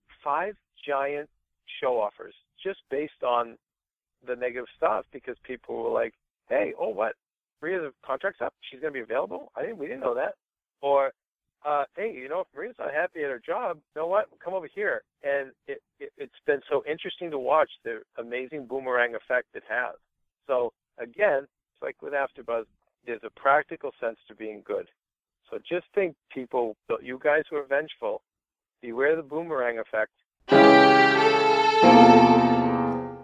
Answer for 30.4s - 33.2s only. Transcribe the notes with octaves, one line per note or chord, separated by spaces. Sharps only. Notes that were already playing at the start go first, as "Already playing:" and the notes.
C#3 E3 G#3 C#4 G4
A4
E2 C3 F3 A#3